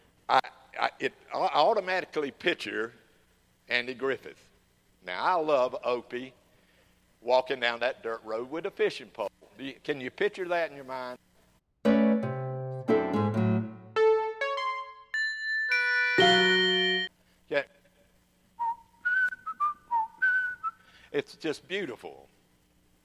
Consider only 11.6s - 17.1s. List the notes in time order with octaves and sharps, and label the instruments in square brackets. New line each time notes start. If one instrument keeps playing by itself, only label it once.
[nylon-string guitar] A3 C#4 B4 C#5 D5
C3
F#2 C4 D4 E4 A4 E5
G#2 G#3
A2 F#3
[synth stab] A4
C#5
C6
[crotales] A6
[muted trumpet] B4 [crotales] D7
[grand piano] F#3 F5 [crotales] A#6 G7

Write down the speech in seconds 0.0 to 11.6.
I, I, it, I automatically picture Andy Griffith. Now, I love Opie walking down that dirt road with a fishing pole. You, can you picture that in your mind?